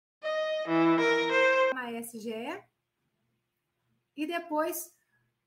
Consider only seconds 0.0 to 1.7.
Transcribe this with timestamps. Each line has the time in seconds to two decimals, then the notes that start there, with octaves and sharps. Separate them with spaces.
0.24 D#5
0.68 E3
1.00 A#4
1.32 C5